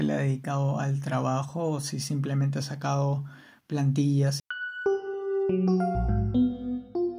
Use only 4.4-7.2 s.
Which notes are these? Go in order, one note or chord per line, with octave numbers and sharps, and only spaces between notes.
F#6
G4
F#3
F#4
F5
A#1
G#2
B3
F4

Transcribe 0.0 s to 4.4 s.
le ha dedicado al trabajo o si simplemente ha sacado plantillas